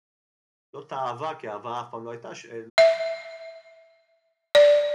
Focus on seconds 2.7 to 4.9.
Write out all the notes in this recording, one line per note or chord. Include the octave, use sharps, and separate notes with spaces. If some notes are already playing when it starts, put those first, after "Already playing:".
E5
D5